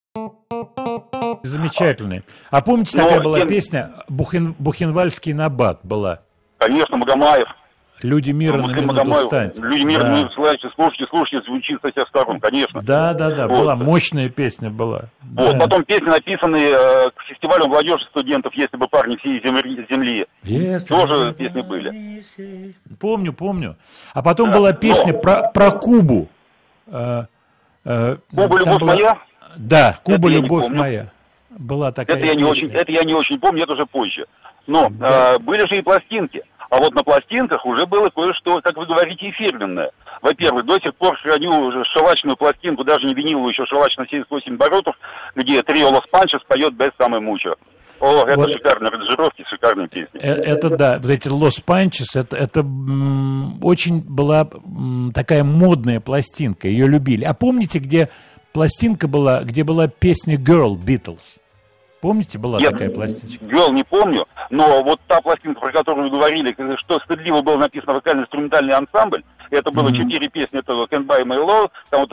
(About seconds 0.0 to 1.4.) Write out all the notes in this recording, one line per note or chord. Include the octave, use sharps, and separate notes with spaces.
A3
A#3
C4
A#3
C4
A#3